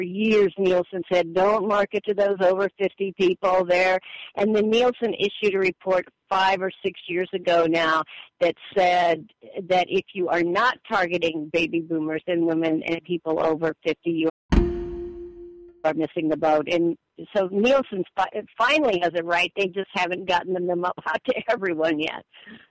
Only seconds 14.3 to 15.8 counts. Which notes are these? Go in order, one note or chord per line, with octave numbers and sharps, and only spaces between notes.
E4 F4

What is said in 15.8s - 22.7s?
are missing the boat. And so Nielsen finally has it right. They just haven't gotten the memo out to everyone yet.